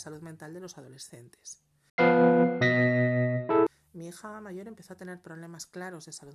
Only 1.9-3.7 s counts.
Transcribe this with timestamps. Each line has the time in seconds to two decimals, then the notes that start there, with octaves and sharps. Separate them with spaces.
1.98 F3 B3 B4 F5 C7
2.61 B2 D#5 A#6 B6
3.49 E4 G#4 A4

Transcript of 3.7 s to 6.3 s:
Mi hija mayor empezó a tener problemas claros de salud